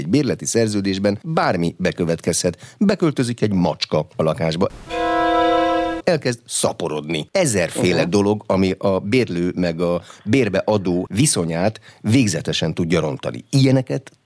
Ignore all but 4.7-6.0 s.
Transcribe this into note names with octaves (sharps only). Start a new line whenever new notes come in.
E4 B4 C5 F5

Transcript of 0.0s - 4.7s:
egy bérleti szerződésben bármi bekövetkezhet. Beköltözik egy macska a lakásba,